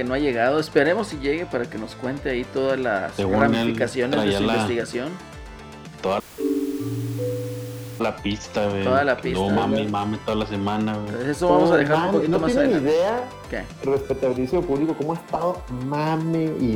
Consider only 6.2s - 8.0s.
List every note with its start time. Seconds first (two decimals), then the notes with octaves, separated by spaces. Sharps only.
6.38 C#4 D4 G4 A4
6.80 A#2
7.18 B4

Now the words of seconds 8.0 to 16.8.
la pista, güey. Toda la pista, No mami, güey. mami, toda la semana, güey. Eso vamos a dejar un poquito no más tienen adelante. idea, ¿Qué? respetabilísimo público, cómo ha estado mame y